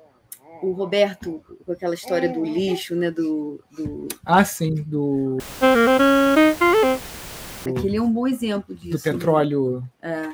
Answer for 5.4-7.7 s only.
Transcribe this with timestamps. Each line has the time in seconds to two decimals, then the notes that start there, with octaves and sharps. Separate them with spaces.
5.62 C4
5.75 A#3
5.87 C4
5.99 C#4
6.36 D#4
6.61 F4
6.74 A4
6.84 C4